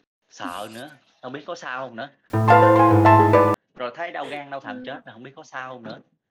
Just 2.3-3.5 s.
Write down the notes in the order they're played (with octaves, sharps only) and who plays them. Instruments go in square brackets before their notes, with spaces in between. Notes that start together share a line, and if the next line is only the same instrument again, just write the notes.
[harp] A2 [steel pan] E4
[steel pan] B4 F5 A5 C6
C5
G#5 C6
[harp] G#2 [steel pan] B4
[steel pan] E5 A5 C6
G#4
B4 D5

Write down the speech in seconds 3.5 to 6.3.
rồi thấy đau gan, đau thận Ừm. chết rồi hông biết có sao hông nữa.